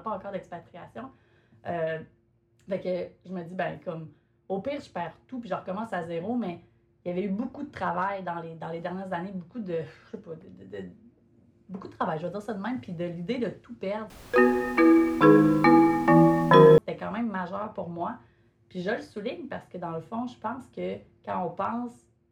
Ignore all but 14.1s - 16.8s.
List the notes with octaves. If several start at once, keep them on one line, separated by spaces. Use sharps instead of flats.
B3 F#4 B4
B3 E4 B4
D#3 G#3 D#4 G#4 B4
B3 E4 B4
E3 B3 E4
D#3 F#3 C#4 F#4 A#4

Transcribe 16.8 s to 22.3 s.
c'était quand même majeur pour moi. Puis je le souligne parce que dans le fond, je pense que quand on pense